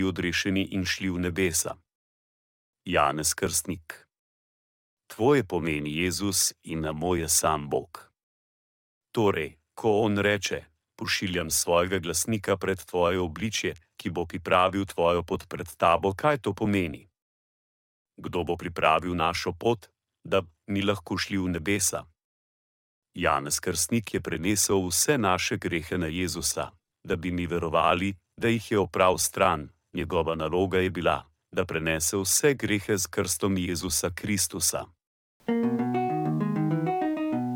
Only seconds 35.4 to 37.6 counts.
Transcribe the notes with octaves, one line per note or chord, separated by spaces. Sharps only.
A#3
B2
B2
F#4
D#3
D#2
G#3
D#3
E3
F#4
D#4
D#4
B2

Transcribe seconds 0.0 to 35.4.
odrešeni in šli v nebesa? Janez Krstnik. Tvoje pomeni Jezus in na moje sam Bog. Torej, ko on reče: Pošiljam svojega glasnika pred tvoje obličje, ki bo pripravil tvojo pot pred tabo, kaj to pomeni? Kdo bo pripravil našo pot, da mi lahko šli v nebesa? Janez Krstnik je prenesel vse naše grehe na Jezusa, da bi mi verovali, da jih je oprav stran, njegova naloga je bila, da prenese vse grehe z krstom Jezusa Kristusa.